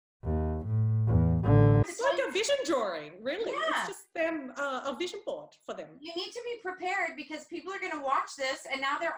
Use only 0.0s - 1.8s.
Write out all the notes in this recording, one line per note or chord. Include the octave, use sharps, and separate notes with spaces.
D#2
A2
E2
A1 D3